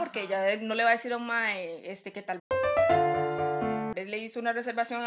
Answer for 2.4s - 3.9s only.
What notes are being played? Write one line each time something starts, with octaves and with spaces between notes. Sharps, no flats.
C5
D5
E5
D3 F4 F5
D3
D3
A3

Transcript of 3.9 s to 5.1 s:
vez le hizo una reservación en